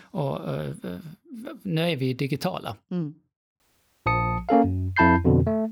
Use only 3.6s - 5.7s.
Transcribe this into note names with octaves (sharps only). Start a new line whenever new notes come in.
A#1 F3 A5 D#6 C#7
A#3 C#4 A4 F5
F#2
F2 E4 A5 B5 G6 C7
F2 B2 D3
A3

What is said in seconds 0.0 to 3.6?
Och eh, nu är vi digitala. Mm.